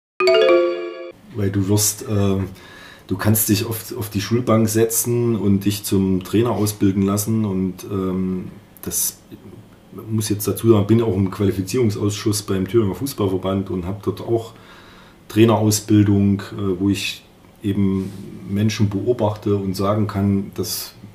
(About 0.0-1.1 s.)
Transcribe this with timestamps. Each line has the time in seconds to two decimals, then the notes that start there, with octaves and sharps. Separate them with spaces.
0.20 F#4
0.27 E5
0.34 A4
0.42 C5
0.49 F4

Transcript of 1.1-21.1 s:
weil du wirst, äh, du kannst dich auf, auf die Schulbank setzen und dich zum Trainer ausbilden lassen und ähm, das muss jetzt dazu sagen, bin auch im Qualifizierungsausschuss beim Thüringer Fußballverband und habe dort auch Trainerausbildung, äh, wo ich eben Menschen beobachte und sagen kann, das,